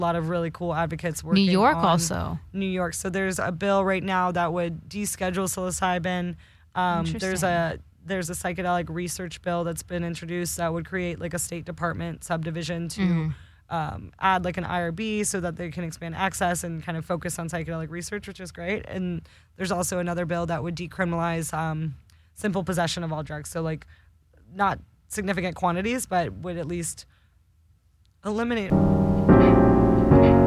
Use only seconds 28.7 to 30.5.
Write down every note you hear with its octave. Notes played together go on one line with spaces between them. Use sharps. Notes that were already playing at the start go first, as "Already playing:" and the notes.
Already playing: F#2 D#3 G3
A#1 A2 F#3 C4 G4
F#1 F#2 F#3 A#3